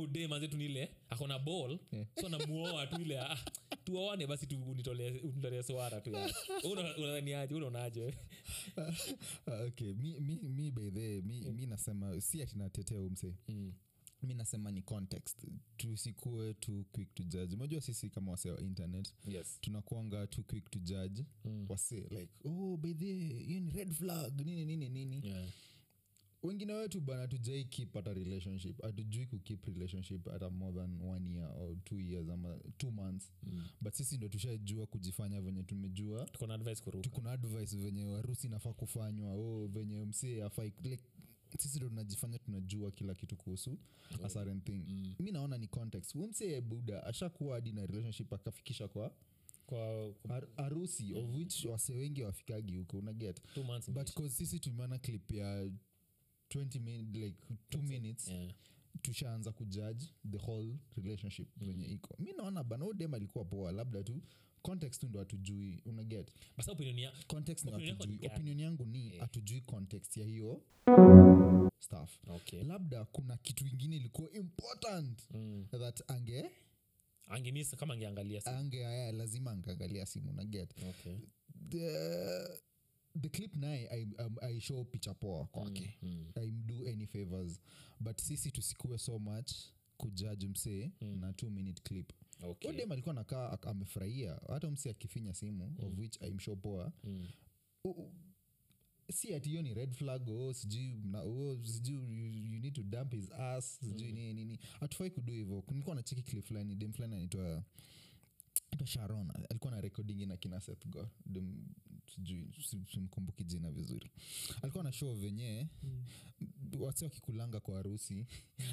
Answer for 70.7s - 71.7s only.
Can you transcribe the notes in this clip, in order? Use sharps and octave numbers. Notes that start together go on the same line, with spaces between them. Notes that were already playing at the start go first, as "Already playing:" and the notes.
B3
F#3
F#2